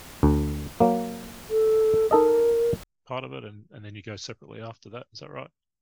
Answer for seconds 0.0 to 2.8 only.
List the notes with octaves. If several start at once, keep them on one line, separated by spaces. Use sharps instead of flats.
D2
F#3 A#3
A4
D#4 A4 A#4 D#5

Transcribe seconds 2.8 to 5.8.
part of it, and and then you go separately after that. Is that right?